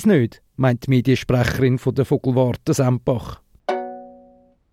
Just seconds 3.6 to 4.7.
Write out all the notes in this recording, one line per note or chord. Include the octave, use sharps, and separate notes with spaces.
F#3 B3 F#5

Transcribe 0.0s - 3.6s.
nicht, meint die Mediensprecherin von der Vogelwarte Sempach.